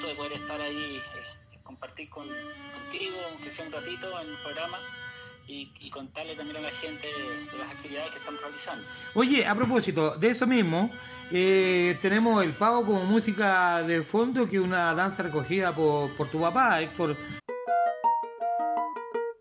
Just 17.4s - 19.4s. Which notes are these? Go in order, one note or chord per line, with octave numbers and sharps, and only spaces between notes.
B4
B4 F5
D#5
A#5
A#4
A#4 F5
D#4
B5
A#4
A#4